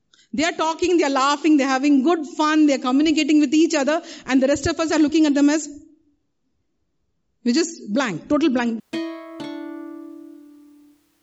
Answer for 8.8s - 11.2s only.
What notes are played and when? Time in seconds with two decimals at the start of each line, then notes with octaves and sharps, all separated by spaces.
8.93 E4 D#5 C6 C#6
9.40 D4 C#6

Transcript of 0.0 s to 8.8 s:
They are talking, they are laughing, they are having good fun, they are communicating with each other, and the rest of us are looking at them as, we're just blank, total blank.